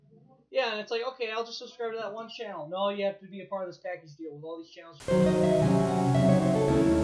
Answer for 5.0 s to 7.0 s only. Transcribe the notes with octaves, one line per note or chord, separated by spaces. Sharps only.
C3 D#3 F#3 C5
D#5
E5
C3 F#3 C#4 G#5
F#5
C#3 F#3 C4 D#4 E5
C#5
C5
A4
D#2 D#3 A3 C#4 E4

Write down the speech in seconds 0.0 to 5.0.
Yeah, and it's like, okay, I'll just subscribe to that one channel. No, you have to be a part of this package deal with all these channels